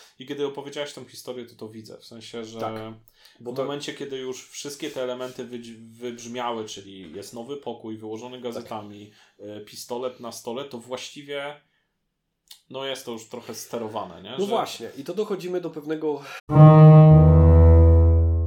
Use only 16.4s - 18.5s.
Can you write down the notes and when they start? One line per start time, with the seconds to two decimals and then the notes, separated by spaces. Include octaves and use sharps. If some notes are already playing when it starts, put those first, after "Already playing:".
16.52 D#3
17.11 E2